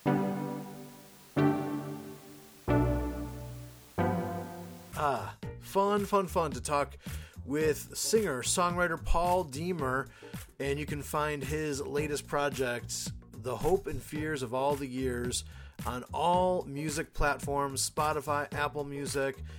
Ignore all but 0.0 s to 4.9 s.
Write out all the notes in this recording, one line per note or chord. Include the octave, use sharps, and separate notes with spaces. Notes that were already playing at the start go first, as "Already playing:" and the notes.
D3 G3 B3
G2 D3 A3 D4 G4
B1 B2 A3 D4
G2 F3 B3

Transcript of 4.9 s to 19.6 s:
Ah, fun, fun, fun to talk with singer songwriter Paul Demer. And you can find his latest project, The Hope and Fears of All the Years on all music platforms Spotify, Apple Music.